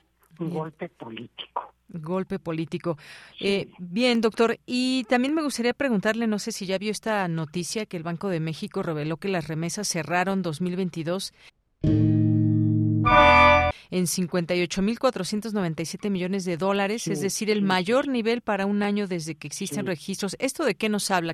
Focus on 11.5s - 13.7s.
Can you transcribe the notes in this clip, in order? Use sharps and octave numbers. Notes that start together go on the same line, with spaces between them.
A2 D#3
E1 B3 D4 D6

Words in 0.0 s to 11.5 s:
un golpe político. Golpe político. Eh, bien, doctor. Y también me gustaría preguntarle, no sé si ya vio esta noticia que el Banco de México reveló que las remesas cerraron 2022